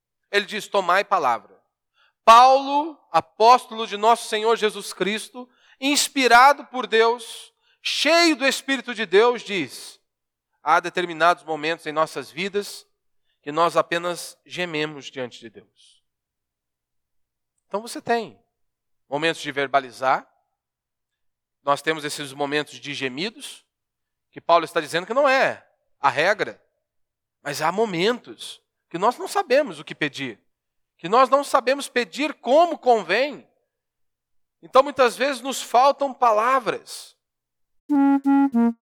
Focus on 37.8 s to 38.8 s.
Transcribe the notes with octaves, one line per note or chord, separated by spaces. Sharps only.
D4
C#4
C#4
A#3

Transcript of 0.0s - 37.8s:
Ele diz: Tomai palavra. Paulo, apóstolo de nosso Senhor Jesus Cristo, inspirado por Deus, cheio do Espírito de Deus, diz: há determinados momentos em nossas vidas que nós apenas gememos diante de Deus. Então você tem momentos de verbalizar, nós temos esses momentos de gemidos, que Paulo está dizendo que não é a regra, mas há momentos que nós não sabemos o que pedir, que nós não sabemos pedir como convém. Então muitas vezes nos faltam palavras.